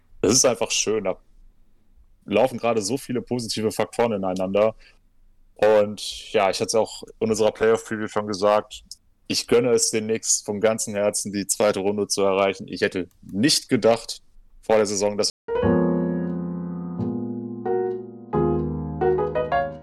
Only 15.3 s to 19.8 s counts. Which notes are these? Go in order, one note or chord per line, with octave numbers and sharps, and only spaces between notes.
A#4
B4
F2 F3 G#3 B3 A#4 C#5
A#2 G#3 B3
F#4 A#4
D#2 D#3 G#3 B3 F4 G#4
F#4 A#4
G#4 B4
B4 D#5
C#5 F5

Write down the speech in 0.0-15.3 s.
Das ist einfach schön. Da laufen gerade so viele positive Faktoren ineinander. Und ja, ich hatte es auch in unserer Playoff-Preview schon gesagt, ich gönne es Knicks vom ganzen Herzen, die zweite Runde zu erreichen. Ich hätte nicht gedacht vor der Saison, dass